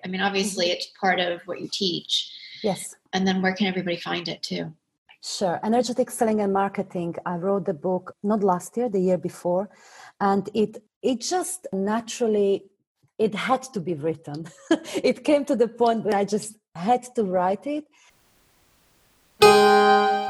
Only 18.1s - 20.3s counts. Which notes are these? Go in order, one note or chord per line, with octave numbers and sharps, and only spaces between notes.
G#3 G#4 G5